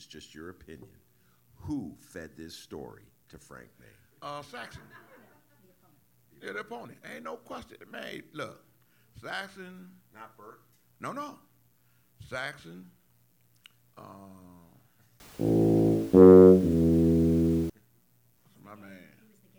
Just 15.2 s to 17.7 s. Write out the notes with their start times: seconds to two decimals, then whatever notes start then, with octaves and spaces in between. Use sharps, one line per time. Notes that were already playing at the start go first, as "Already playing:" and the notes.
15.39 A1
16.13 F#2
16.62 E2